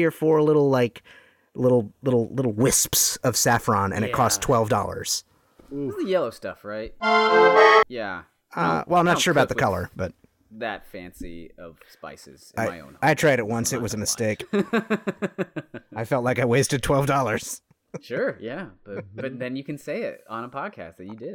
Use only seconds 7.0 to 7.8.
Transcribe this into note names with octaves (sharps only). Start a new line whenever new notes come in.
A3 F5 C6
D3 F3 C5
G#4 A4 D#5 E5 C#6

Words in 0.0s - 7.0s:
or four little like little little little wisps of saffron, and it costs twelve dollars. The yellow stuff, right?